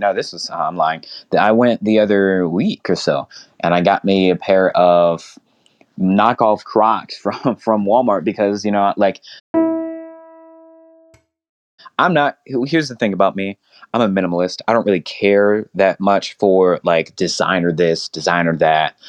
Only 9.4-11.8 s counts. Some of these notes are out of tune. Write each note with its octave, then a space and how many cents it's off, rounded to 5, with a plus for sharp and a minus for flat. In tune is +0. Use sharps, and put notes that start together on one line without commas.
E4 -25